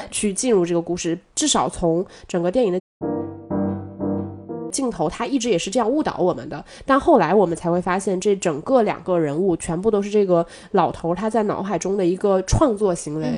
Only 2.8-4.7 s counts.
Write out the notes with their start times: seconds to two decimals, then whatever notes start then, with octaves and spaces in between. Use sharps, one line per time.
3.01 G1 G2 E3 A#3
3.50 G1 G2 E3 A#3
3.99 G1 G2 E3 A#3
4.49 E3 A#3